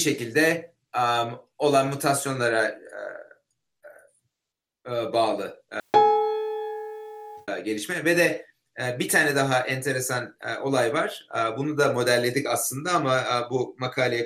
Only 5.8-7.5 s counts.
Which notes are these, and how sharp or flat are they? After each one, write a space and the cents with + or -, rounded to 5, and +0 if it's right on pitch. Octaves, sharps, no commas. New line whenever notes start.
A4 -25 G#5 +0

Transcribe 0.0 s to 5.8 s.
şekilde olan mutasyonlara bağlı